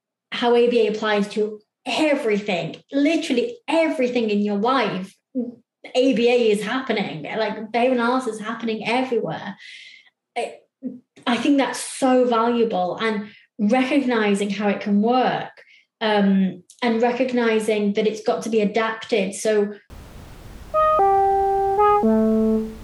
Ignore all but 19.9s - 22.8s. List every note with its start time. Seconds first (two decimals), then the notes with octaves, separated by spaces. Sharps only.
20.74 D#5
20.99 G4
21.78 G#4
22.03 A3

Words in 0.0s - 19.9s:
how ABA applies to everything, literally everything in your life, ABA is happening. Like behavior analysis is happening everywhere. I, I think that's so valuable and recognizing how it can work um, and recognizing that it's got to be adapted. So